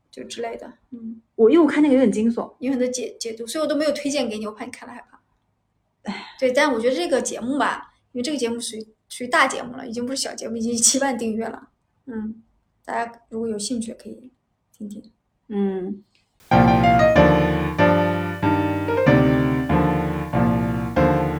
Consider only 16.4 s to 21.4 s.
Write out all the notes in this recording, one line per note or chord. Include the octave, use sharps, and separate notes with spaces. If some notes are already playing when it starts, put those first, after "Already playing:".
C2 A#2 F3 G5
G5
F5
D#5
D#2 D3 F3 D5
G2 F3 D5
G2 D#3
A#4
C5
D2 C3 D#3 D5
D#2 D3 F3
C2 A#2 F3
D#2 D3 F3 C5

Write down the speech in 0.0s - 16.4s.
就之类的。嗯，我因为我看那个有点惊悚，有很多解解读，所以我都没有推荐给你，我怕你看了害怕。哎对，但我觉得这个节目吧，因为这个节目属于属于大节目了，已经不是小节目，已经七万订阅了。嗯，大家如果有兴趣可以听听。嗯，